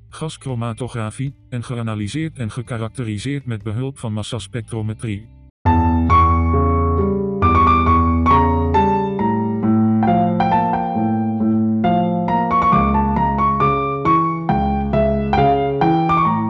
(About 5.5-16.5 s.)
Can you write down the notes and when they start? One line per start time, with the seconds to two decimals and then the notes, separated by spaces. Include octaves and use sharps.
5.65 E2 A5
6.09 E2 C#6
6.53 C#3
6.98 G3
7.42 E2 D6
7.55 C#6
7.67 D6
7.86 E2 C#6
8.26 C#6
8.30 C#3 A#5
8.74 G3 A5
9.19 A2 A#5
9.63 A2
10.03 G5
10.07 F3 F5
10.40 G5
10.51 A#3 A5
10.73 G5
10.95 A2
11.40 A2
11.84 F3 F5
12.28 A#3 A#5
12.51 C#6
12.62 C#6
12.72 C#2 D6
12.94 A5
13.16 C#2 A#5
13.38 C#6
13.60 C#3 D6
14.05 E3 C#6
14.49 C#2 G5
14.93 C#2 E5
15.33 G5
15.37 C#3 F5
15.81 E3 G5
16.09 D6
16.17 C#6
16.25 A2 A#5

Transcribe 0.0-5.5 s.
gaschromatografie, en geanalyseerd en gekarakteriseerd met behulp van massaspectrometrie.